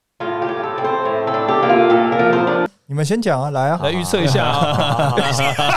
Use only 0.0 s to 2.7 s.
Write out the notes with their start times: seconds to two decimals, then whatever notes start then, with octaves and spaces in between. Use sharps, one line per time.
0.20 A2 F4
0.42 G4
0.49 A2
0.64 A4
0.78 C4
0.84 C5
1.05 A2
1.27 A4
1.34 D4
1.48 G4
1.63 A#3
1.69 F4
1.90 A#2 A4
2.12 A#4
2.19 F3
2.33 C5
2.47 D4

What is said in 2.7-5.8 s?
你们先讲啊，来啊，来预测一下。啊。